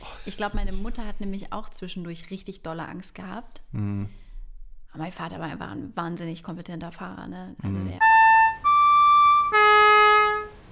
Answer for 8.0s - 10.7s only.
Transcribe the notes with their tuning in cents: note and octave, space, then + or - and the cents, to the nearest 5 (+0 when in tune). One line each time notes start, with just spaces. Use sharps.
A5 +25
D6 -5
G#4 +25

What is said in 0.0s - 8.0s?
Ich glaube, meine Mutter hat nämlich auch zwischendurch richtig dolle Angst gehabt. Mhm. Aber mein Vater war ein wahnsinnig kompetenter Fahrer. Ne? Also Mhm.